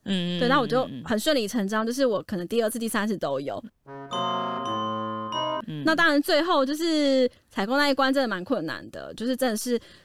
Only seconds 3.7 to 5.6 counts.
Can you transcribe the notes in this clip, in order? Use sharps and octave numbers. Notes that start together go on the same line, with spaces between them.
C#3
C3 F#3 A#3 C6 D#6
A2 C6
C3 D#4 B5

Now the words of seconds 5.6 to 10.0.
嗯那当然，最后就是采购那一关真的蛮困难的，就是真的是